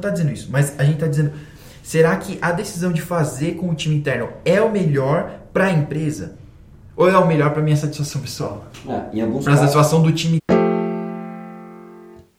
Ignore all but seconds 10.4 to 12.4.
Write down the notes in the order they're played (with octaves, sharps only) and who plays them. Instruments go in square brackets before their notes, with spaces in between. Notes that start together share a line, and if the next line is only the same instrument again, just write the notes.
[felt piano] F3 A3 G4